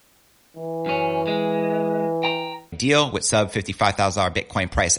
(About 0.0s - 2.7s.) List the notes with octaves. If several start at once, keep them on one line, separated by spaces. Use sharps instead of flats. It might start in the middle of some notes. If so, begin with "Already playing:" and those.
E3
F#2 C#4
G#3
G5 A#5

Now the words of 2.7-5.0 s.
deal with sub $55,000 Bitcoin price